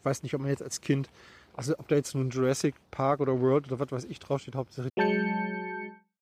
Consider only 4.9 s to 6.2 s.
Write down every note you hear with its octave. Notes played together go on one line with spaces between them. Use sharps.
F#3 G#3 A5 G6 C#7